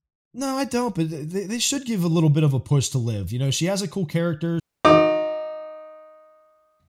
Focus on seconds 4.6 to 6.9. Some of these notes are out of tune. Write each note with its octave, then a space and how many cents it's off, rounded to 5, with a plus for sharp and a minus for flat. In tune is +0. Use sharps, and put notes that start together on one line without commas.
D#4 +0 F#4 -30 D6 +30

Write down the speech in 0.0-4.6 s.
No, I don't. But they, they should give a little bit of a push to Liv. You know, she has a cool character.